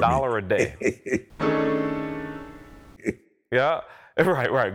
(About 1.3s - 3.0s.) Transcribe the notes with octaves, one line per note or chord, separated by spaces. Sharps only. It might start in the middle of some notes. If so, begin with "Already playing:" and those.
D#3 A3 C#4 D4 G#4 A4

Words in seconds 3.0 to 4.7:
Yeah. Right, right.